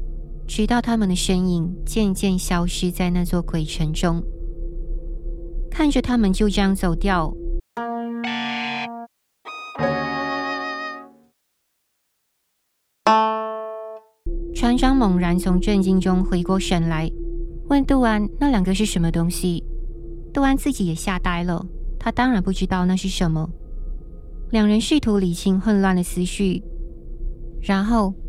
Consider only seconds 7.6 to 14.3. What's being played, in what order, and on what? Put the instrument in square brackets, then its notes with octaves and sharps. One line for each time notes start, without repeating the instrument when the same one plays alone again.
[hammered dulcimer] A#3
[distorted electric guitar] F#5 A5
[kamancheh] D#6
[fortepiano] D#2 D3 C#5 [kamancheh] C#4 F#4 [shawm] D#5
[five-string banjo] A3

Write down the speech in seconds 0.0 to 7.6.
直到他们的身影渐渐消失在那座鬼城中。看着他们就这样走掉，